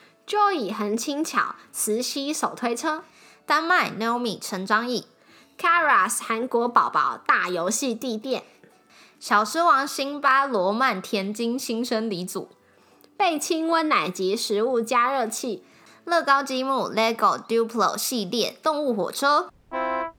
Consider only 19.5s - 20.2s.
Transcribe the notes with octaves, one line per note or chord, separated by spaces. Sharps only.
C4 E4 F4 C5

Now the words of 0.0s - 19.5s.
Joy 很轻巧磁吸手推车、丹麦 Nomi 成长椅、Karas 韩国宝宝大游戏地垫、小狮王辛巴罗曼田金新生理组。倍清温奶及食物加热器，乐高积木 LEGO Duplo 系列动物火车，